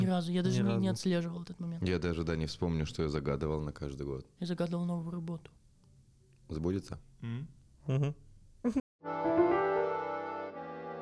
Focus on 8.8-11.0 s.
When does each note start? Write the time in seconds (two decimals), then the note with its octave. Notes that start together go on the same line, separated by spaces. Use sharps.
9.02 G2 E3 G3 D4 A4
9.25 E4
9.37 F4
9.51 G4
9.76 A#4
10.50 E2 E3 A#3 C#4 G4